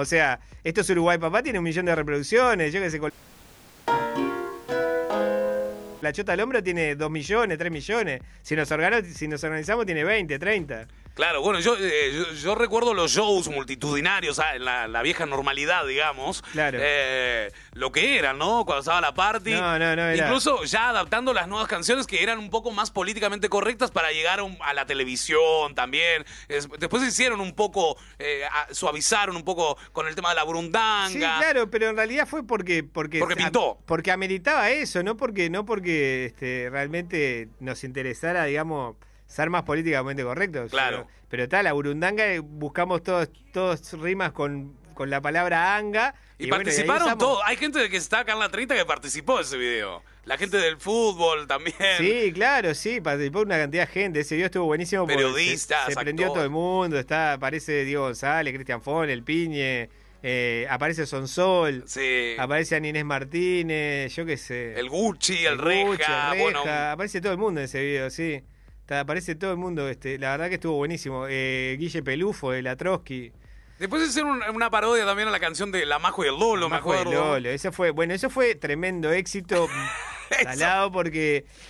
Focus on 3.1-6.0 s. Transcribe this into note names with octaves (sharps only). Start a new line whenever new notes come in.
D3 A#3 A#4
C#4 F4 G4
B3 E4 B4 E5
E3 G#3 C5